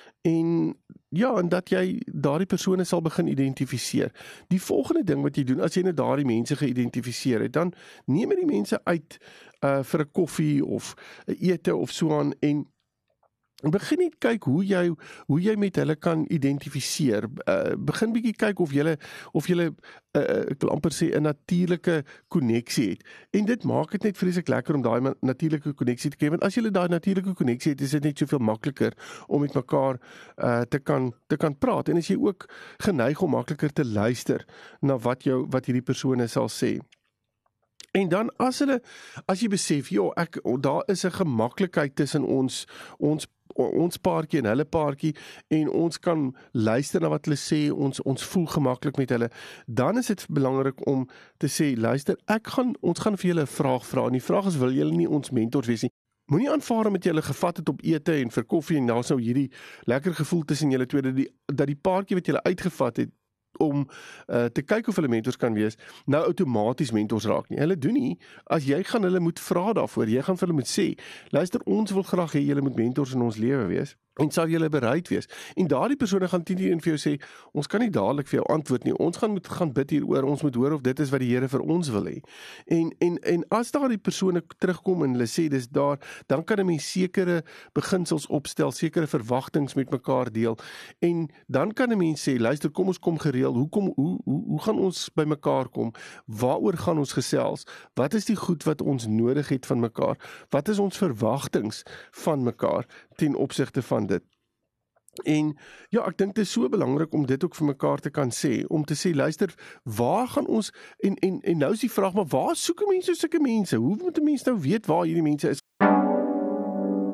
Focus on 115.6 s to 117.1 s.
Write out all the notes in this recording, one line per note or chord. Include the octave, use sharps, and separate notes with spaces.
G3 G#3 B3 C#4 D4